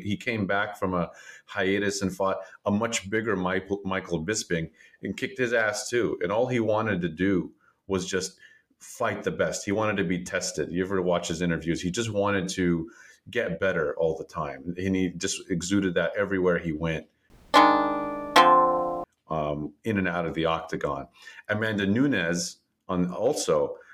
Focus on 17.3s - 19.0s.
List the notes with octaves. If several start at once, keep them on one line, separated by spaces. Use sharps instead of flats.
D#3 G#3 D4
D3 F3 C4